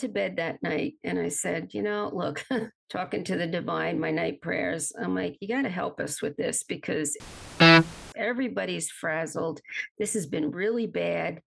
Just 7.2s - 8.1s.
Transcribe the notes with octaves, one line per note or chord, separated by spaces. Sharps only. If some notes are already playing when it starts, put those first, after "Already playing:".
E3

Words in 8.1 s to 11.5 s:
everybody's frazzled. This has been really bad